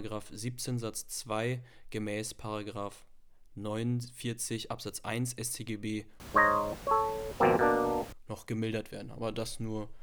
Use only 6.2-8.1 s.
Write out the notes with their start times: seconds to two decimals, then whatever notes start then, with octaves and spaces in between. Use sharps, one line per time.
6.34 G#2 C5 C#5 D#5 A#5
6.87 A4 C#5
7.40 G#1 B2 F3 A#3 C4
7.59 B2 A#3 D4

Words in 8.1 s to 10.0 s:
noch gemildert werden. Aber das nur